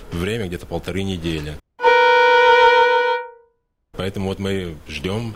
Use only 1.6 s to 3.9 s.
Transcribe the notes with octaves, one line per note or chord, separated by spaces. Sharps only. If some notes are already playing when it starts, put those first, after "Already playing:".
A#4 B4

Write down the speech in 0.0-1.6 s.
время где-то полторы недели.